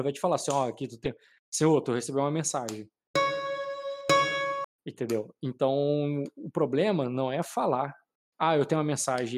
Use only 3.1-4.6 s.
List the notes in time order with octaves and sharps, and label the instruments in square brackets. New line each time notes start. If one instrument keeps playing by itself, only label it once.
[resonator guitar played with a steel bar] C#5
C#5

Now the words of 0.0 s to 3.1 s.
vai te falar assim: ó, aqui tu tem. Senhor, tu recebeu uma mensagem.